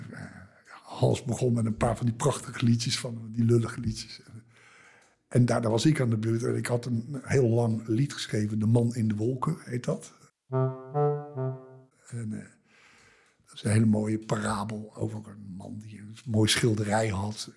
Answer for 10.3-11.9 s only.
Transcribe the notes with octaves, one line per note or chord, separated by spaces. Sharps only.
C3
D3
C3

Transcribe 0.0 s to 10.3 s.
Hans begon met een paar van die prachtige liedjes, van die lullige liedjes. En daarna was ik aan de beurt en ik had een heel lang lied geschreven, De Man in de Wolken heet dat.